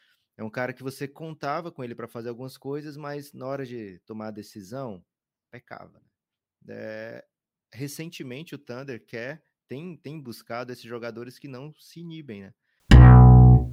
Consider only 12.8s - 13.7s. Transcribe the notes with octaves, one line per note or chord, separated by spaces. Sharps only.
B1